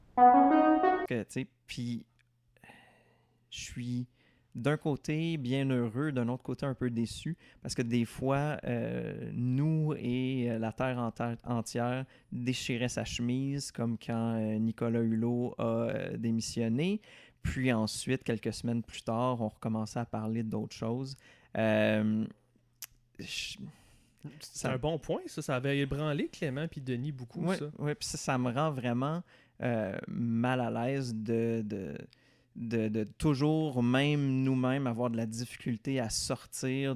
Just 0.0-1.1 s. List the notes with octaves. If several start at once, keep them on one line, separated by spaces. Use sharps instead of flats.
B3 F#5
C#4
D#4
F#4 F5